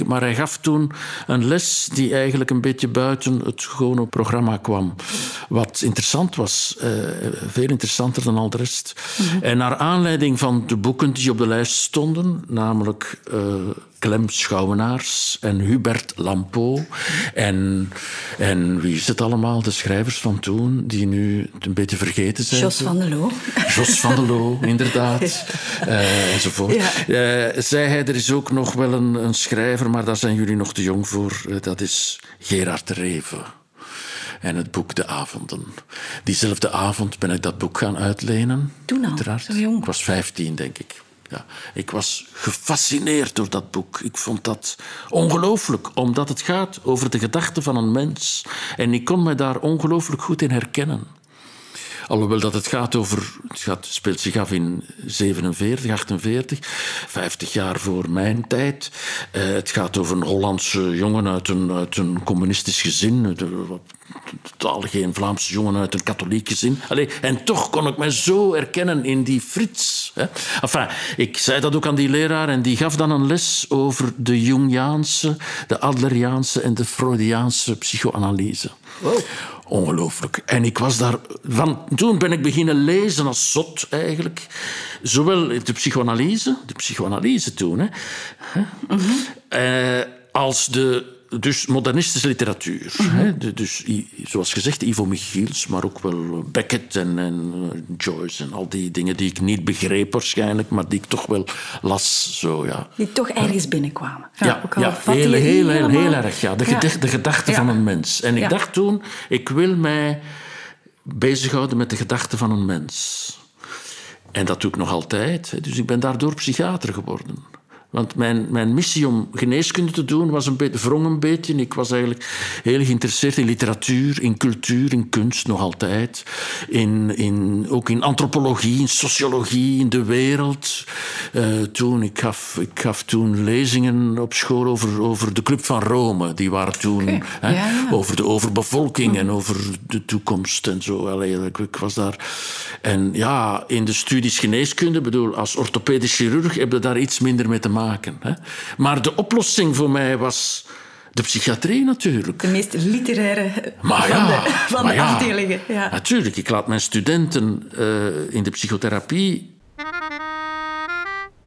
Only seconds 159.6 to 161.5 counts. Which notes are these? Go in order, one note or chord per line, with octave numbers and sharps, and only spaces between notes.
D4
D#4
F4
D#4
D4
D#4
F4
G4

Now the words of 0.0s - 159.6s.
ik. Maar hij gaf toen een les die eigenlijk een beetje buiten het gewone programma kwam. wat interessant was. Uh, veel interessanter dan al de rest. En naar aanleiding van de boeken die op de lijst stonden, namelijk uh, Clem Schouwenaars en Hubert Lampo. En, en wie is het allemaal? De schrijvers van toen, die nu een beetje vergeten zijn. Jos van der Loo. Jos van der Loo, inderdaad. Uh, enzovoort. Ja. Uh, zei hij, er is ook nog wel een, een, schrijver, maar daar zijn jullie nog te jong voor. Uh, dat is Gerard de Reven. En het boek De Avonden. Diezelfde avond ben ik dat boek gaan uitlenen. Toen al, zo jong. Ik was vijftien, denk ik. Ik was gefascineerd door dat boek. Ik vond dat ongelooflijk, omdat het gaat over de gedachten van een mens. En ik kon me daar ongelooflijk goed in herkennen. Alhoewel dat het gaat over, het gaat, speelt zich af in 47, 48, 50 jaar voor mijn tijd. Uh, het gaat over een Hollandse jongen uit een, uit een communistisch gezin. Totaal geen Vlaamse jongen uit een katholiek gezin. Allee, en toch kon ik me zo herkennen in die Frits. Hè. Enfin, ik zei dat ook aan die leraar en die gaf dan een les over de Jungiaanse, de Adleriaanse en de Freudiaanse psychoanalyse. Wow. Ongelooflijk. En ik was daar... Van, toen ben ik beginnen lezen als zot, eigenlijk. Zowel de psychoanalyse, de psychoanalyse toen, hè, mm -hmm. eh, als de dus modernistische literatuur. Mm -hmm. hè? Dus zoals gezegd, Ivo Michiels, maar ook wel Beckett en, en, Joyce en al die dingen die ik niet begreep waarschijnlijk, maar die ik toch wel las. Zo, ja. Die toch ergens binnenkwamen. Ja, ja, ja heel, heel, heel, heel, erg. Ja. De, ja. de gedachte van een mens. En ik dacht toen, ik wil mij bezighouden met de gedachte van een mens. En dat doe ik nog altijd. Dus ik ben daardoor psychiater geworden. Want mijn, mijn missie om geneeskunde te doen was een beetje, wrong een beetje. Ik was eigenlijk heel geïnteresseerd in literatuur, in cultuur, in kunst nog altijd. In, in, ook in antropologie, in sociologie, in de wereld. Uh, toen, ik, gaf, ik gaf toen lezingen op school over, over de Club van Rome. Die waren toen okay. hè, ja, ja. over de overbevolking en over de toekomst en zo. Allee, ik, ik, was daar. En ja, in de studies geneeskunde, bedoel, als orthopedisch chirurg heb je daar iets minder mee te maken. Hè. Maar de oplossing voor mij was de psychiatrie natuurlijk. De meest literaire maar van ja, de, van de afdelingen. Ja. Natuurlijk, ik laat mijn studenten uh, in de psychotherapie